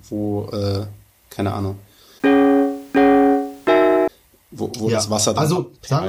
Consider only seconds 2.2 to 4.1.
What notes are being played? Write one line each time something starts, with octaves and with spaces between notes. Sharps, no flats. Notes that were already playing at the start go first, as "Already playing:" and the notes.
C#4 G#4 C#5 F#5
C#4 G#4 C#5 F#5
D#4 F#4 A#4 E5 G#5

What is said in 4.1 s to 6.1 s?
wo, wo das Wasser dann Also abperlt. sagen